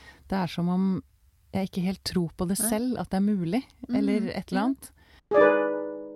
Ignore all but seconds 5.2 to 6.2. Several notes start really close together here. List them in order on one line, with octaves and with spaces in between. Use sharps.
G#4 D5 D#4 B4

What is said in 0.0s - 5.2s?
Det er som om jeg ikke helt tror på det selv, at det er mulig. Mm, Eller et eller annet.